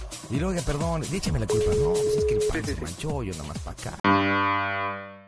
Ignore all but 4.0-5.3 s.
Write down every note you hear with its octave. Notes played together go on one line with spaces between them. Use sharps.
G2